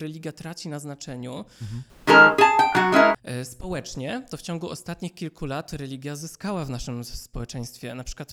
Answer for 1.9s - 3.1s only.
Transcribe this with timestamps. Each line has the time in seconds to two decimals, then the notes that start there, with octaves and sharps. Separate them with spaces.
2.07 D#3 F3 G#3 C#4 A4 A#4
2.38 G#4 A5
2.59 G5
2.75 F#3 F#4
2.92 G#3 C#4 E4 A#4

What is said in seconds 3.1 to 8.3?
E, społecznie, to w ciągu ostatnich kilku lat religia zyskała w naszym społeczeństwie, na przykład